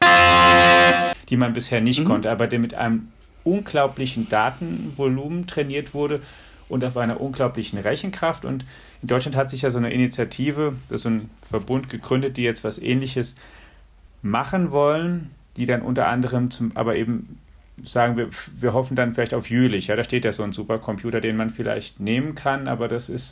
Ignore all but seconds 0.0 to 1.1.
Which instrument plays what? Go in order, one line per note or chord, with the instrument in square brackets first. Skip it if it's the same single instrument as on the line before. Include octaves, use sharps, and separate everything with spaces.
[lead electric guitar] C4 F4